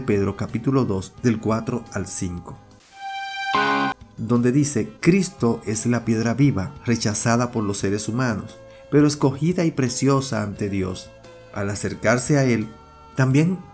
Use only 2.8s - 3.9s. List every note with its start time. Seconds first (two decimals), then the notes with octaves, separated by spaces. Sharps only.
2.90 G5
3.55 C#3 G#3 C6 F#6